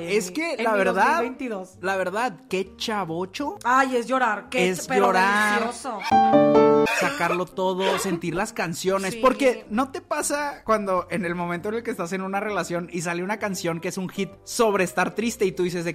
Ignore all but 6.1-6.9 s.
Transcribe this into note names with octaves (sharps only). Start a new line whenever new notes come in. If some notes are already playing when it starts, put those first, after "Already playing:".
A3 G5
D3 D5
A3 A4